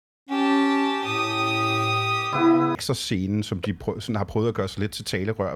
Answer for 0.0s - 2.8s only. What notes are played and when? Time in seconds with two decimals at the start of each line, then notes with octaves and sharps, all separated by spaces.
0.29 C#4 G4 A5
1.04 A2 G4 D#6
2.33 C#3 B3 E4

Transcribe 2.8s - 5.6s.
scenen som de prøv, sådan har prøvet at gøre sig lidt til talerør